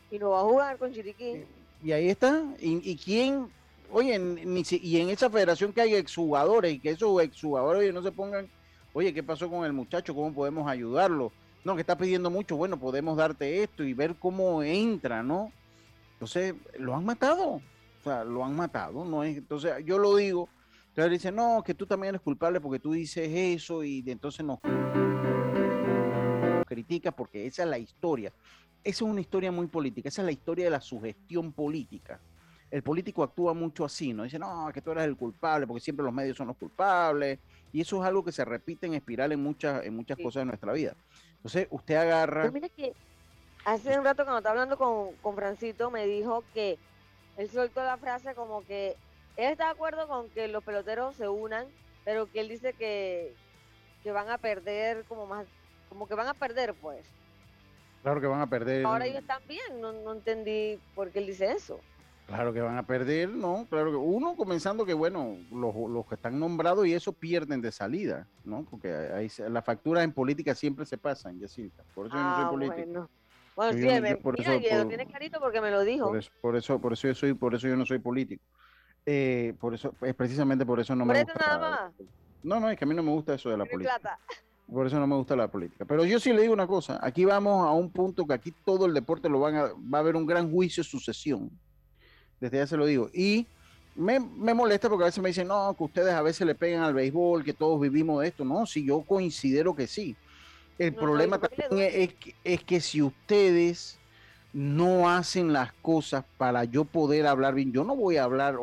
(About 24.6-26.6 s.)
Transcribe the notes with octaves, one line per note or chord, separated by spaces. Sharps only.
C3 G3 D4
C3 G3 D4
C3 G3 B3
C3 G3 B3
B2 G3 B3 F4
B2 G3 B3 F4
F3 B3 D4 F4